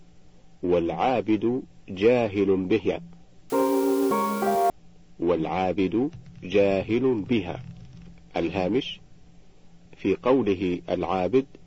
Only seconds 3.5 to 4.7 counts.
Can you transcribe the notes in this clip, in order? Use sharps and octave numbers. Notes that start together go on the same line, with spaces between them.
C#4 G4 A#4 C5
G#3 A#4 C#5
G4 F5